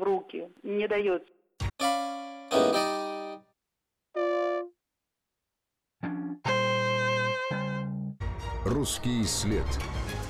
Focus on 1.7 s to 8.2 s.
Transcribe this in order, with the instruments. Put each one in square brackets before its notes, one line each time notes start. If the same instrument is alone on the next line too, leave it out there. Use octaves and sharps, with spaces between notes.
[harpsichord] C#4 D5 F5 B5
D#2 G#2 D#3 E3 B3 C#4
G3 D#4 D5 D#5
[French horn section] F4 [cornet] D5
[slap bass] F3 C#4 D4
[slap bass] A#2 G3 [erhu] C5
[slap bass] C#3 G3